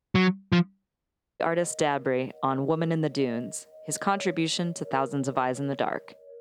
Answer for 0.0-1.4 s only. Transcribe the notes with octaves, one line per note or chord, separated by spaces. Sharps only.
F#3
F3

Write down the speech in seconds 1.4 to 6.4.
artist Dabrye on Woman in the Dunes, his contribution to Thousands of Eyes in the Dark.